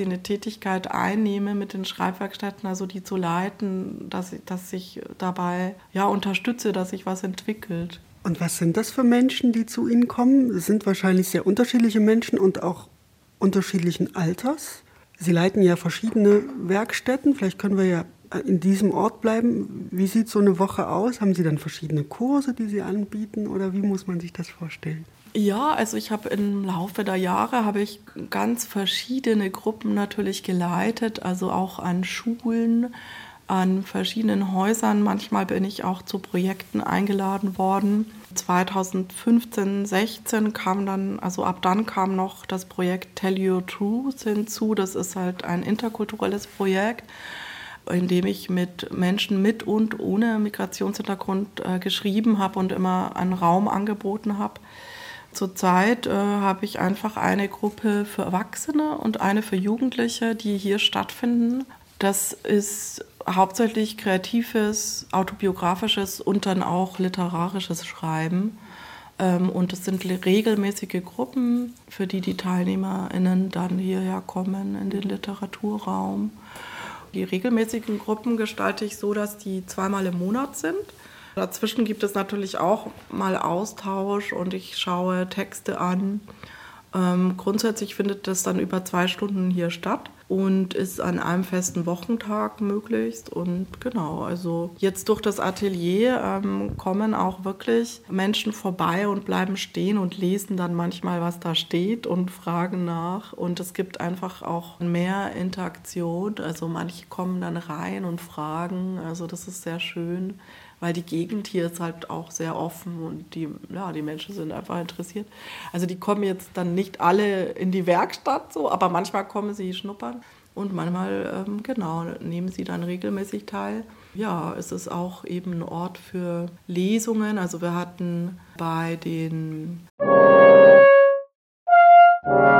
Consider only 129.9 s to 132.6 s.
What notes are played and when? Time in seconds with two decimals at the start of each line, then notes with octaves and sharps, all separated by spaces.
130.01 C#2 C3 D#3 G3 A#3 C#5
131.70 F5
132.25 D#2 C#3 G3 F5